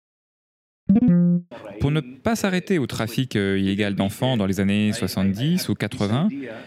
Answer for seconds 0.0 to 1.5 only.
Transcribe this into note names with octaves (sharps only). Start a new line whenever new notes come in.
G3
A#3
B3
F3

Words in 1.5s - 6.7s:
pour ne pas s'arrêter au trafic euh, illégal d'enfants dans les années 70 ou 80,